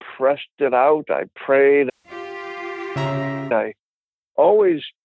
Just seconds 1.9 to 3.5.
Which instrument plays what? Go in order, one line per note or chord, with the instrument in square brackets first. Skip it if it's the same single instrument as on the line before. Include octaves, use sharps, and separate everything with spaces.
[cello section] F4 G4
[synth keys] C#3 E5 A#5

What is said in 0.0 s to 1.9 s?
pressed it out. I prayed.